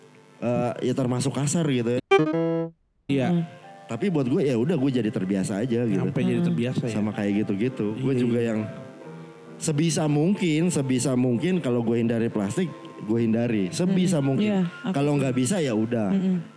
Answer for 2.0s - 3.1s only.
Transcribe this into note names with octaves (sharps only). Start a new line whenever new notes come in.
G4
D#3
D#4
E3